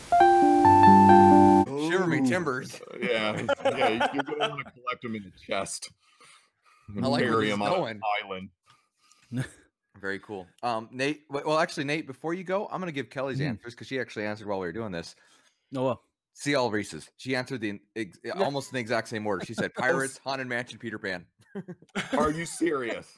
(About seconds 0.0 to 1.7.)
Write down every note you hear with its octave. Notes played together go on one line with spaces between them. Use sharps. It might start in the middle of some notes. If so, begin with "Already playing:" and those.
F5
F4 G5
D4
G2 A5
G3 A5
F4 G5
D4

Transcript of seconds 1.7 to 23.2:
shiver me timbers. Uh, yeah, yeah, you're gonna want to collect them in a chest. I like where bury this 'em is on going. an island. Very cool. Um, Nate. Well, actually, Nate, before you go, I'm going to give Kelly's Mhm. answers because she actually answered while we were doing this. Oh well. See all Reis's. She answered the ex- almost in the exact same order. She said Pirates, Haunted Mansion, Peter Pan. Are you serious?